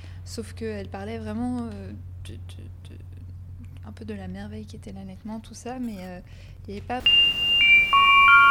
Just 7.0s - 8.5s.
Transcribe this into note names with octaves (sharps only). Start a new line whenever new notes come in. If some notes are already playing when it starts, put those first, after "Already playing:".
F7
D7
C#6
F6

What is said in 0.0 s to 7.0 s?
sauf qu'elle parlait vraiment de, de- de- un peu de la merveille qui était l'allaitement, tout ça, mais il n'y avait pas